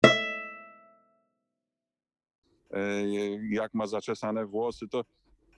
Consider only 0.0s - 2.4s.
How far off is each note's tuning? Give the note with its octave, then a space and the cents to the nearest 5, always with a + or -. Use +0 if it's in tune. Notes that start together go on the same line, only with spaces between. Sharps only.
E5 +5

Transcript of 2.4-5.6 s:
e, jak ma zaczesane włosy, to